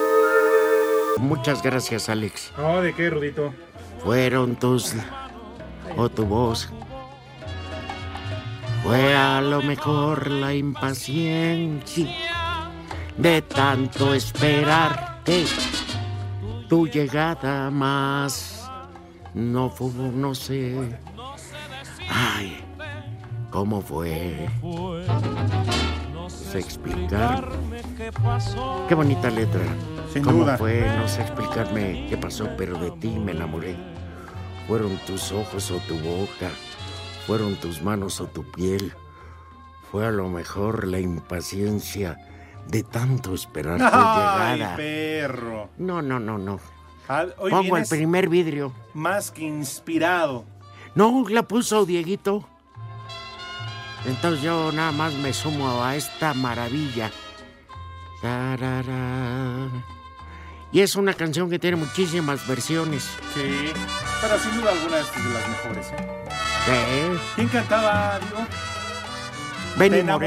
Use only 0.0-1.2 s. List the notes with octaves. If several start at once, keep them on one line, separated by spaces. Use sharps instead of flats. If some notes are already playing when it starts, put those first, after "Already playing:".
Already playing: D#4 A4 C5 D#6
F6
D#6
D6